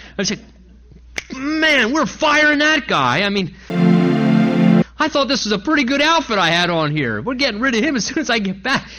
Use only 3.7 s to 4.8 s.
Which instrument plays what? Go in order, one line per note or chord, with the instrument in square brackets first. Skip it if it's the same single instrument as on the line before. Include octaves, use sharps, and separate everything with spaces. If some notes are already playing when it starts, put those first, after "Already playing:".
Already playing: [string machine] D3 F3 A3 C4 F5